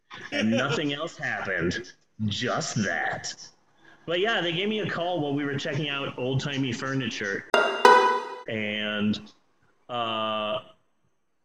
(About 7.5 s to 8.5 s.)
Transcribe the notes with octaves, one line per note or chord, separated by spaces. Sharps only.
F5
B4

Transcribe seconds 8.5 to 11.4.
and uh,